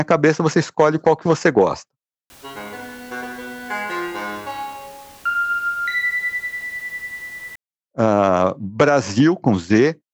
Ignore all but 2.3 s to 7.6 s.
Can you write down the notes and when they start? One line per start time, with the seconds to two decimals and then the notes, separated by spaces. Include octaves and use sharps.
2.43 C#3
2.56 G#2
2.72 B3
3.11 B2
3.23 B3
3.38 B3
3.70 G#3
3.89 F3
4.14 G#2
4.46 C#4
5.25 F6
5.88 B6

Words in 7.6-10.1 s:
Uh, Brasil com Z,